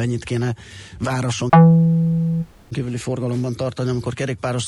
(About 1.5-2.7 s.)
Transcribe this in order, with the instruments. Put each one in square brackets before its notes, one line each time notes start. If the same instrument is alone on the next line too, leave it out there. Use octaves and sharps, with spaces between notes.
[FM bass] E3